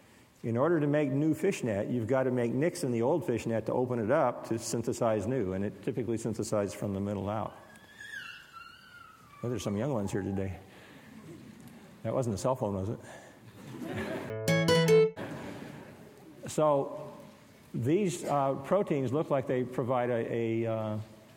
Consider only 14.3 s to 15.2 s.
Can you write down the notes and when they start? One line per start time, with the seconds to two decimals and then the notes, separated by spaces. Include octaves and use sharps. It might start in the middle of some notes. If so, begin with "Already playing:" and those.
Already playing: A2
14.48 E3 C#5
14.68 B4
14.75 E3
14.88 A4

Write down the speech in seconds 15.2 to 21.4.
so, these uh, proteins look like they provide a, a, uh,